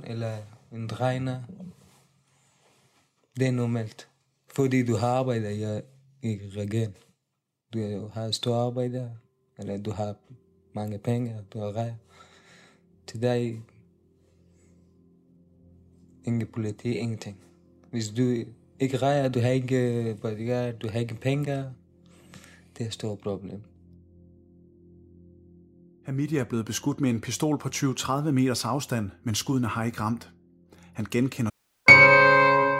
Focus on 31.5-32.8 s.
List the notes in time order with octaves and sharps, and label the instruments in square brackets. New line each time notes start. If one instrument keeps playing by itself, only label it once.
[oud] C#3 [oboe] C5 [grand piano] C#7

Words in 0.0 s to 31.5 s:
eller en dregner, det er normalt. Fordi du har arbejdet, i, ikke regionen du har stor arbejde, eller du har mange penge, du har rej. Til dig, ingen politi, ingenting. Hvis du ikke rejer, du har ikke bodyguard, du har ikke penge. Det er et stort problem. Hamidi er blevet beskudt med en pistol på 20-30 meters afstand, men skuddene har ikke ramt. Han genkender